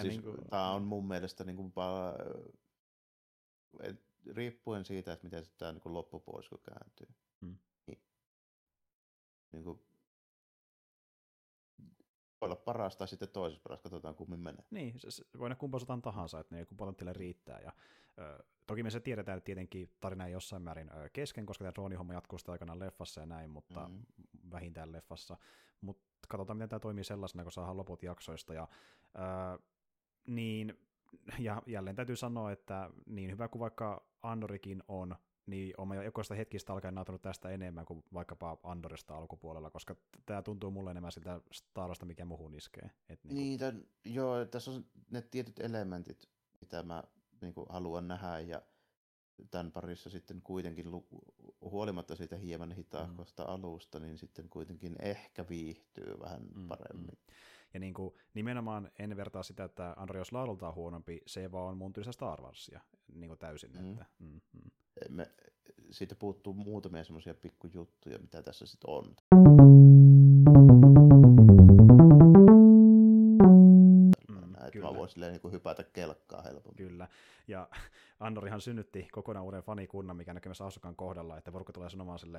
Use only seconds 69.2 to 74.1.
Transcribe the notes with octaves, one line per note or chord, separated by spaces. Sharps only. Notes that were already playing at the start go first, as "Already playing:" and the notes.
F#3
D3
C#3
D3
C#3
B2
C#3
D3
C#3
B2
A2
G2
F#2
G2
A2
B2
E3
D3
E3
G3
A3
G3
F#3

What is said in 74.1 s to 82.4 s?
Mm, että mä voisin niin hypätä kelkkaa helpommin. Kyllä, ja Andorihan synnytti kokonaan uuden fanikunnan, mikä näkyy myös Asukan kohdalla, että porukka tulee sanomaan sille,